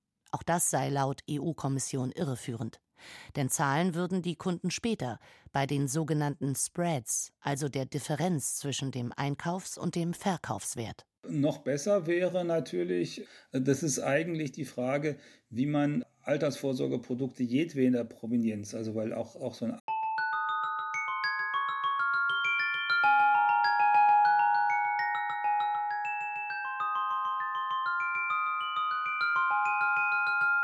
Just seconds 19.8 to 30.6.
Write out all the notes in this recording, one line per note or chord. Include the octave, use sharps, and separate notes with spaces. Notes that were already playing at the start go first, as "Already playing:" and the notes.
A5
A5
F#6
D#6
D#6
E6
E6
C#7
C6
G#6
G#6
C#6
E6
C#6
F6
F6
G7
D7
A6
G7
F6
G#5
G#5
A#5
A#5
G#6
G#5
G#5
G#5
F#6
A#5
F#6
C#7
C#7
A#6
E6
E6
G#5
E6
E6
G#6
E7
E7
E7
G6
C6
D#6
C6
C6
C6
A6
C6
C6
F6
D7
D7
D#6
D#6
F#7
D#6
F#6
D7
F6
C6
G#5
D#7
F6
D#7
F6
F6
F6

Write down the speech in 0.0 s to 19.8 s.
Auch das sei laut EU-Kommission irreführend. Denn zahlen würden die Kunden später bei den sogenannten Spreads, also der Differenz zwischen dem Einkaufs- und dem Verkaufswert. Noch besser wäre natürlich, das ist eigentlich die Frage, wie man Altersvorsorgeprodukte jedweder Provenienz, also weil auch, auch so